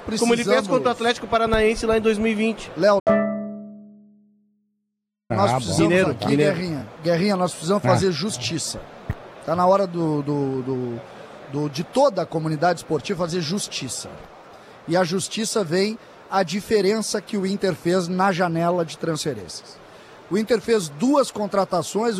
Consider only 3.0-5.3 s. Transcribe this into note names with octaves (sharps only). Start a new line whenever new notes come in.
G#3 D5 E5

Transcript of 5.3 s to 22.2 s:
nós Ah, precisamos Mineiro, aqui, Mineiro. Guerrinha. Guerrinha, nós precisamos Ah. fazer justiça. Tá na hora do, do, do- do- de toda a comunidade esportiva fazer justiça. E a justiça vem a diferença que o Inter fez na janela de transferências. O Inter fez duas contratações,